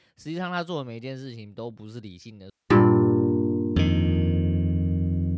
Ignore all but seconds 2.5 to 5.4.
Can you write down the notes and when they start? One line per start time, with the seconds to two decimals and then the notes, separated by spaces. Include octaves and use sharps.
2.70 G2 A#2 D5
3.76 F2 D#3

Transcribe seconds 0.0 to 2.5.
实际上，他做的每一件事情都不是理性的。